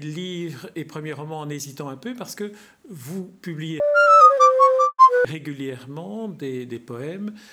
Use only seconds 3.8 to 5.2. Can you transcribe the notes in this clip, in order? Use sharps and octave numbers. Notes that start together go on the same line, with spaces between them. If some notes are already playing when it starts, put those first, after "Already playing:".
Already playing: D5
F6
E6
C5 D#6
C#5
C5 D6
C#6
D6
C6
B4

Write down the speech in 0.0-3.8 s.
livre et premier roman en hésitant un peu parce que vous publiez